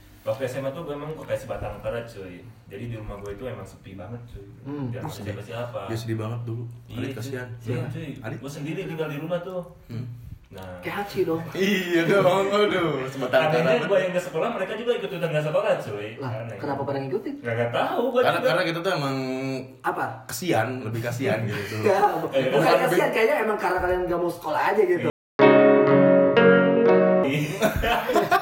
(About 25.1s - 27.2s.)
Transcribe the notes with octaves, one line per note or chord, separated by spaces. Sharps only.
C#3 G#3 D#4 F#4
C#3 F#3 D#4
C#3 F#3 A#3
F#3 D#4 F#4